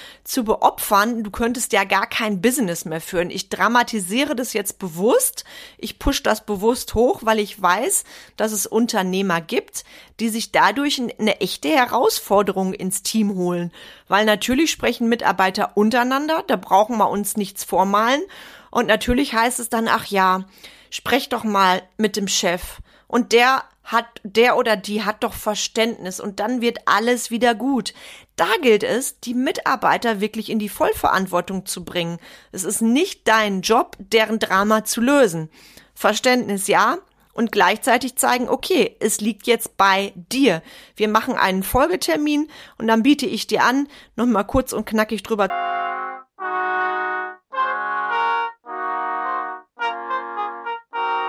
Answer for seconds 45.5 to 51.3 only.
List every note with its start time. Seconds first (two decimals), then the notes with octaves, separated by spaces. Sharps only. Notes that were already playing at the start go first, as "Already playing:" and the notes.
Already playing: G#3 C4 F#4 F5
46.40 G#3 D#4 F#4
47.52 G#3 C#4 F#4 C5
48.10 A#4
48.66 A#3 D#4 F#4
49.23 C5
49.80 A#3 C#4 F4 A#4
50.08 C5
50.36 G#4
50.65 A#4
50.93 C4 D#4 F#4 A#4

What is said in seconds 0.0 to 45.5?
zu beopfern. Du könntest ja gar kein Business mehr führen. Ich dramatisiere das jetzt bewusst. Ich push das bewusst hoch, weil ich weiß, dass es Unternehmer gibt, die sich dadurch eine echte Herausforderung ins Team holen. Weil natürlich sprechen Mitarbeiter untereinander, da brauchen wir uns nichts vormalen. Und natürlich heißt es dann, ach ja, sprech doch mal mit dem Chef. Und der hat, der oder die hat doch Verständnis und dann wird alles wieder gut. Da gilt es, die Mitarbeiter wirklich in die Vollverantwortung zu bringen. Es ist nicht dein Job, deren Drama zu lösen. Verständnis ja, und gleichzeitig zeigen, okay, es liegt jetzt bei dir. Wir machen einen Folgetermin und dann biete ich dir an, nochmal kurz und knackig drüber